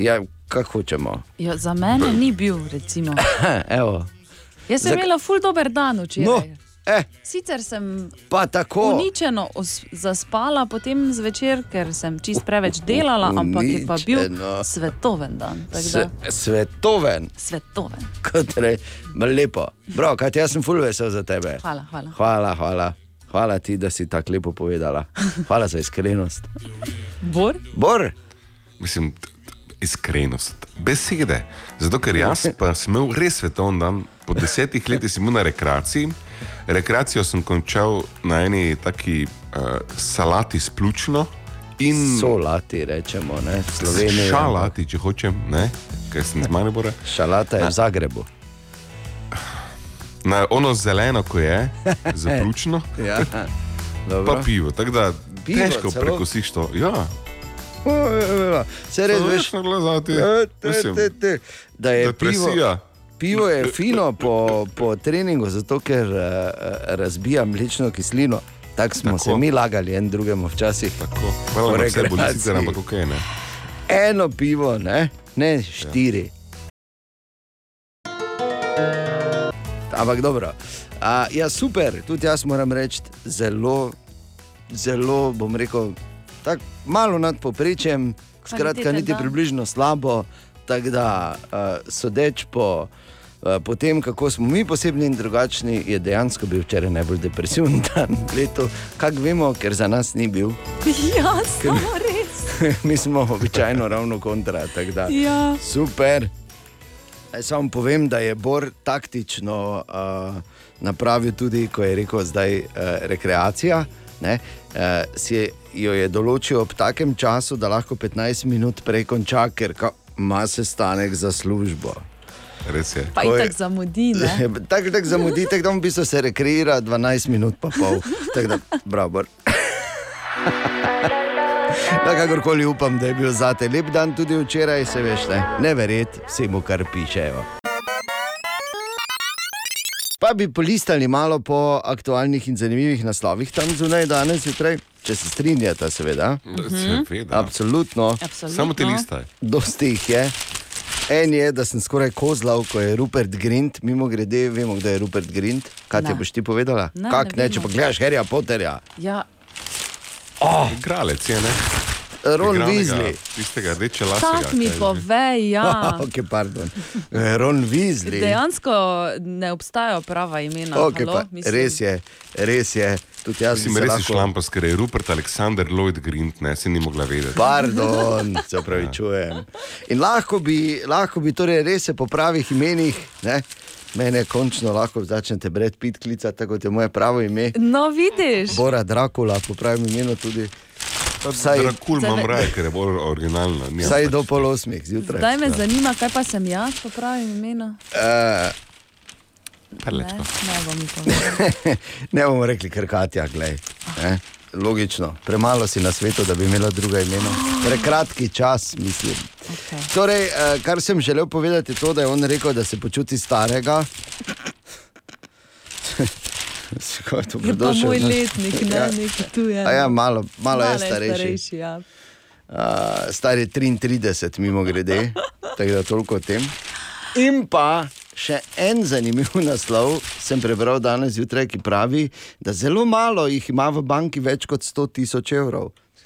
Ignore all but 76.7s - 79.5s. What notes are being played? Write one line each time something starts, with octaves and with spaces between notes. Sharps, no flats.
F4
A4
B3
D#5
A#4
D#3
D#5
C3
A#4
F4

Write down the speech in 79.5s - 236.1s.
Ampak dobro. A, ja, super, tudi jaz moram reči, zelo, zelo bom rekel, tako malo nad poprečjem, skratka, niti približno slabo. Tako da, uh, sodeč po, uh, po tem, kako smo mi posebni in drugačni, je dejansko bil včeraj najbolj depresiven dan leto. Kaj vemo, ker za nas ni bil. Ja, samo res. mi smo običajno ravno kontra. da, Ja. Super. Samo povem, da je Bor taktično uh, napravil tudi, ko je rekel, da je uh, rekreacija. Ne, uh, si jo je določil ob takem času, da lahko 15 minut prej konča, ker ka- ima sestanek za službo. Res je. Pa je- tako zamudi. ne? Tako tak zamudi, tako da v bistvu se rekreira 12 minut, pa pol. Tako da, bravo. Da, kakorkoli upam, da je bil zate lep dan tudi včeraj, se veš, ne, ne verjeti vsemu, kar pišejo. Pa bi polistali malo po aktualnih in zanimivih naslovih tam zunaj danes zjutraj, če se strinjate, seveda. Seveda. Absolutno. Absolutno. Samo te listaj. Dosti jih je. En je, da sem skoraj kozlal, ko je Rupert Grint, mimo grede, vemo, kdo je Rupert Grint. Kaj ti boš ti povedala? Ne, Kak ne ne, če vemo. pa gledaš Harryja Potterja. Ja, Oh, Igralec je, ne? Ron Weasley. Tistega rdeče lasega. tak mi kaj je že. pove, ja. okay, pardon. Eh, Ron Weasley. Dejansko ne obstajajo prava imena. Okay, halo, pa, res je, res je. Tudi jaz Mislim, bi se res lahko- šlampas, ker je Rupert Alexander Lloyd Grint, ne, si ni mogla vedeti. Pardon, se pravi, čujem. In lahko bi, lahko bi torej res se po pravih imenih, ne? mene končno lahko začnete Brad Pitt klicati, tako kot je moje pravo ime. No, vidiš. Bora Drakula, po pravem imenu tudi. Vsaj, Drakul imam raje, ker je bolj originalna. nimam vsaj do pol osmih zjutraj. Zdaj me zanima, kaj pa sem jaz, po pravim imenu. Uh, Ne, Perlečko. ne bom mi povedal. ne bomo rekli, ker Katja, gledaj. Ne? Logično, premalo si na svetu, da bi imela druga imena. Prekratki čas, mislim. Okay. Torej, eh, kar sem želel povedati, je to, da je on rekel, da se počuti starega. Je Je dobrodošel, moj ne? letnik, ne Ja. neki tu je. Ja, malo, malo je starejši. starejši ja. Uh, star je 33, mimo grede, tako da toliko o tem. In pa še en zanimiv naslov sem prebral danes zjutraj, ki pravi, da zelo malo jih ima v banki več kot 100 tisoč evrov.